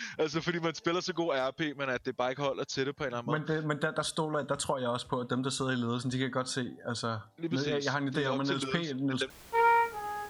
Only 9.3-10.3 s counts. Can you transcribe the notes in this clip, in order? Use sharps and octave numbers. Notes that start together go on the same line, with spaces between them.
A#4
G#4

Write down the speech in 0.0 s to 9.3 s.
altså, fordi man spiller så god RP, men at det bare ikke holder til det på en eller anden måde. Men, det, men der, der stoler, der tror jeg også på, at dem, der sidder i ledelsen, de kan godt se, altså... Jeg, jeg har en idé om, at Niels P. Niels P.